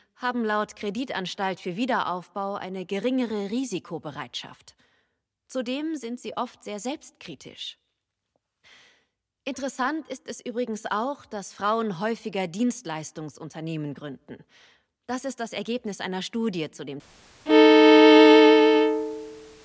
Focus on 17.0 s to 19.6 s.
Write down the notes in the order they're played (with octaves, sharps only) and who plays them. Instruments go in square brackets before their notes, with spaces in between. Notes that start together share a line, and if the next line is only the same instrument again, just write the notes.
[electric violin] D#4 A4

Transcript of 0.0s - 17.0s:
haben laut Kreditanstalt für Wiederaufbau eine geringere Risikobereitschaft. Zudem sind sie oft sehr selbstkritisch. Interessant ist es übrigens auch, dass Frauen häufiger Dienstleistungsunternehmen gründen. Das ist das Ergebnis einer Studie zu dem